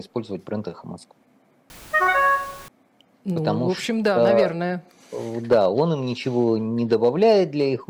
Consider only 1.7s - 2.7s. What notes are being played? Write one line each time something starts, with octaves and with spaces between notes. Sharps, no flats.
D#5
F#4
F#5
C#5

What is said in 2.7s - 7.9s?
Ну, потому в общем, да, что- наверное. Да, он им ничего не добавляет для их